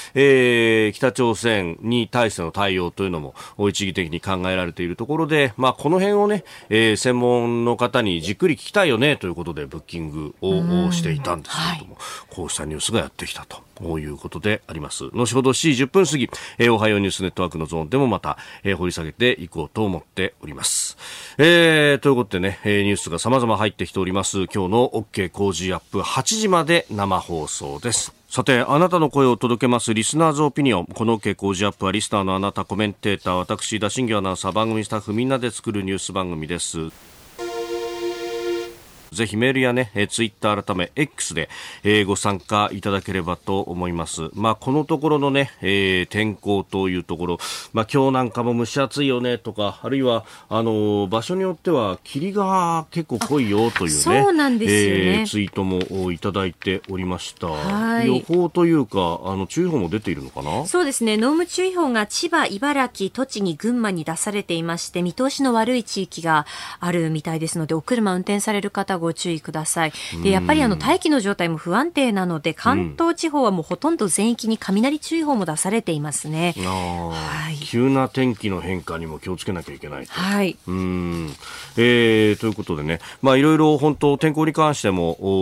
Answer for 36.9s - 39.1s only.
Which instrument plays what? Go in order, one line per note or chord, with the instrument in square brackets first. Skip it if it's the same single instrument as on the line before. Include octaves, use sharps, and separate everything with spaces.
[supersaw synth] F4 A#4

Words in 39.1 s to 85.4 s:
ぜひメールやね、えツイッター改め、X で、えー、ご参加いただければと思います。まあ、このところのね、えー、天候というところ、まあ、今日なんかも蒸し暑いよね、とか、あるいは、あのー、場所によっては、霧が結構濃いよ、というね、そうなんですよね、えー、ツイートもいただいておりました。予報というか、あの、注意報も出ているのかかな？そうですね。濃霧注意報が千葉、茨城、栃木、群馬に出されていまして、見通しの悪い地域があるみたいですので、お車運転される方ご注意ください。で、やっぱりあの、大気の状態も不安定なので、関東地方はもうほとんど全域に雷注意報も出されていますね。はい、急な天気の変化にも気をつけなきゃいけないはい。うん。えー、ということでね、まあいろいろ本当天候に関しても